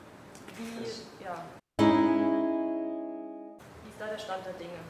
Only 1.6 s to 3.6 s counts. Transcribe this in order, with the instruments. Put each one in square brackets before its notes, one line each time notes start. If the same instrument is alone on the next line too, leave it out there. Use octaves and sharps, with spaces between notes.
[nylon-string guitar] G#3 C#4 D#4 E4